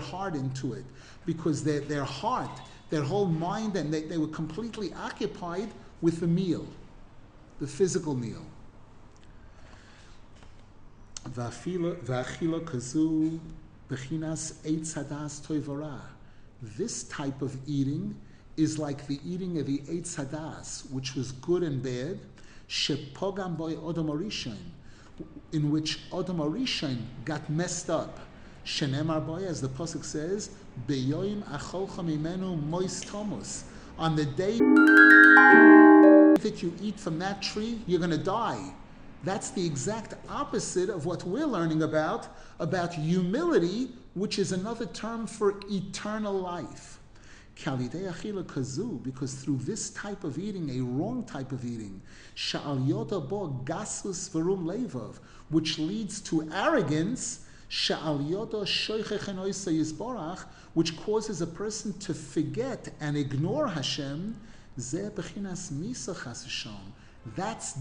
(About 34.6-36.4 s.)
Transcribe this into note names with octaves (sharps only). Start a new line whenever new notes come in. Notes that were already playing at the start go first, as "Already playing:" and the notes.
Already playing: C4 D#4 G#4
F6
G6
F6 G#6
G6 A#6
G6 A#6
G#5 C6
A#3 D#4 G4
D5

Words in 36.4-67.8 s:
that you eat from that tree, you're going to die. That's the exact opposite of what we're learning about, about humility, which is another term for eternal life. Because through this type of eating, a wrong type of eating, which leads to arrogance, which causes a person to forget and ignore Hashem, that's